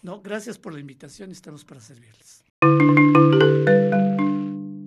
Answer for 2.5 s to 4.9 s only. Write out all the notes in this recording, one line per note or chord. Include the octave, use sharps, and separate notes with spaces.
D3 E4
D4
D3
D4
D3 E4
G4
D3 A4
G3 B4
G3
D4